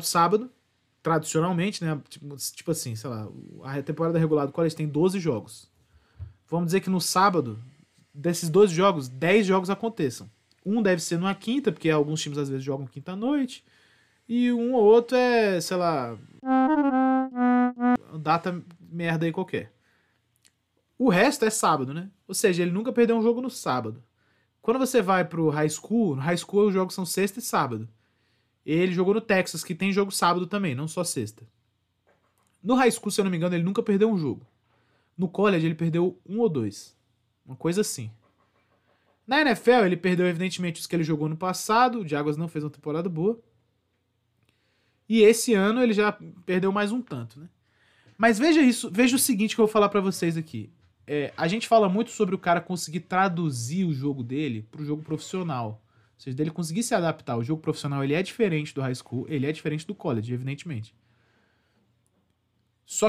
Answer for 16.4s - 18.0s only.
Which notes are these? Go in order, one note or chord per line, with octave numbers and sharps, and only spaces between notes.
C4
D#4
D4
C#4
C4
B3
B3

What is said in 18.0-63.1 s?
data merda aí qualquer. O resto é sábado, né? Ou seja, ele nunca perdeu um jogo no sábado. Quando você vai pro high school, no high school os jogos são sexta e sábado. Ele jogou no Texas, que tem jogo sábado também, não só sexta. No high school, se eu não me engano, ele nunca perdeu um jogo. No college, ele perdeu um ou dois. Uma coisa assim. Na NFL, ele perdeu, evidentemente, os que ele jogou no passado. O Jaguars não fez uma temporada boa. E esse ano ele já perdeu mais um tanto, né? Mas veja isso, veja o seguinte que eu vou falar para vocês aqui. É, a gente fala muito sobre o cara conseguir traduzir o jogo dele pro jogo profissional. Ou seja, dele conseguir se adaptar. O jogo profissional ele é diferente do high school, ele é diferente do college, evidentemente. Só